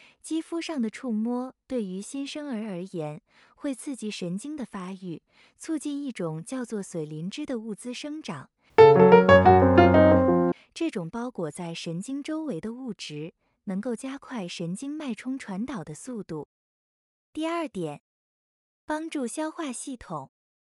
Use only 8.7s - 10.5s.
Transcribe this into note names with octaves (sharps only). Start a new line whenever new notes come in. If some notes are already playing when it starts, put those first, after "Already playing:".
C#3 A4
F#3 A4
F#3 A#4
F#2 C#5
F#2 F#4
C4
F#2 F4
C4 D#4
C4
F3